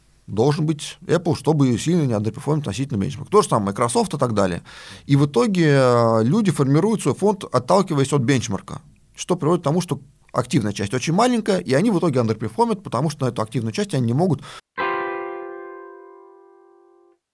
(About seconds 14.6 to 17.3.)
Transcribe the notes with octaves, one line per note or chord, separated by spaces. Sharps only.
F4 G4 A4 B4 C5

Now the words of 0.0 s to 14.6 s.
должен быть Apple, чтобы сильно не underperform ить относительно бенчмарка. То же самое Microsoft и так далее. И в итоге э, люди формируют свой фонд, отталкиваясь от бенчмарка, что приводит к тому, что активная часть очень маленькая, и они в итоге андерперформят, потому что на эту активную часть они не могут